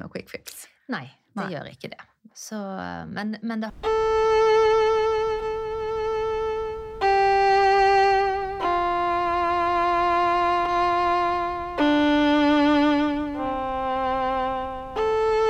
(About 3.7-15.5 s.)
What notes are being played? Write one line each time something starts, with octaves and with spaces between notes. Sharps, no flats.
A4
A4
G4
F4
D4
C4
A4